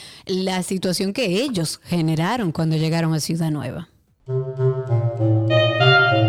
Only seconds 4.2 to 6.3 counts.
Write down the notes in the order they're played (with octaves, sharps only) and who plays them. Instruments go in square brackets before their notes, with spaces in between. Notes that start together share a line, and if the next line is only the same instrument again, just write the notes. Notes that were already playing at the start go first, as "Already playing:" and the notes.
[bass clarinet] C3
C3
A#2
A2
[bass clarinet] A#2 [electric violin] D#5
[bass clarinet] C3 [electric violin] F5
[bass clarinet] A2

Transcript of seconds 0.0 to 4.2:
la situación que ellos generaron cuando llegaron a Ciudad Nueva.